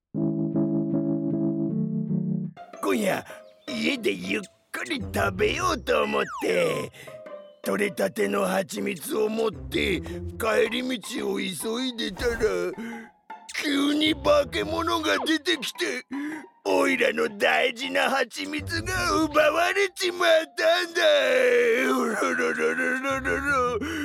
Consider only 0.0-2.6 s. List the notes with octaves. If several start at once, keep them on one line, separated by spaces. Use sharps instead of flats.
D#3 G#3 C#4 E4
D#3 G#3 C#4 E4
D#3 G#3 C#4 E4
D#3 G#3 C#4 E4
D#3 F#3 A3
D#3 F#3 A3